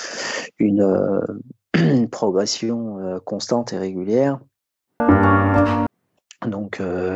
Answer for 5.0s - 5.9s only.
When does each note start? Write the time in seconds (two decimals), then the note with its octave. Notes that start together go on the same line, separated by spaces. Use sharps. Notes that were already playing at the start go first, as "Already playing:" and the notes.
Already playing: A#3 D4
5.09 G2
5.23 C#4
5.54 A#3 D4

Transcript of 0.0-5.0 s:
une, euh, une progression euh, constante et régulière.